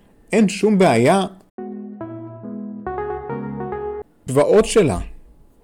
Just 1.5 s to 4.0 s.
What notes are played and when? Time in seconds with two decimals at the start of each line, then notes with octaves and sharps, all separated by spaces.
1.58 G#3 B3 F#4
2.01 A#2 E4
2.43 G#3 B3
2.86 C#2 F#4
2.98 G#4
3.10 F#4
3.29 C#3 G#3 B3 A#4
3.60 F#4
3.72 C#2 G#4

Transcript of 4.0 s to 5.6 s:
בצבאות שלה.